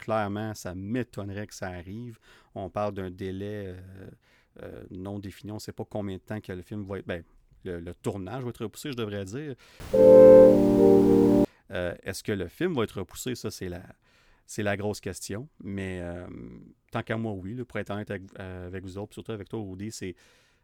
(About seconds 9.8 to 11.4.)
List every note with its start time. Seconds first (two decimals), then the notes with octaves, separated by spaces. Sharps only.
9.93 A#2 G3 D4 A4 C5
10.78 G4 A#4
11.06 G4 A#4